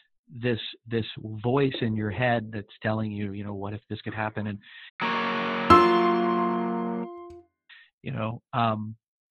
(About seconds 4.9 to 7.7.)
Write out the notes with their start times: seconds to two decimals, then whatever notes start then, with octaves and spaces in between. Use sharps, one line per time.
5.02 F#3 A#3 C#5
5.70 F4 C6 E6